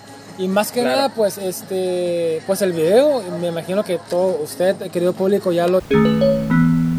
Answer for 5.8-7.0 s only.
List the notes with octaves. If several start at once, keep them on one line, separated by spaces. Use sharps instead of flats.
D#3 A3 C#4 G#4
B4
C#5
E3 B3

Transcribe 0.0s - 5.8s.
Y más que Claro. nada, pues este, pues el video, me imagino que todo usted, querido público, ya lo,